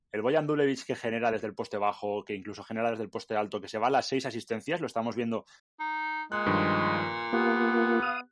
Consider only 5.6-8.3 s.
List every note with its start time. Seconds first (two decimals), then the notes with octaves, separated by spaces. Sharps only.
5.80 D#4
6.32 A#2 G#3 F#6
6.46 G2 D#3 F3
7.33 A#3 B3 F4 G4
8.02 F5 D#6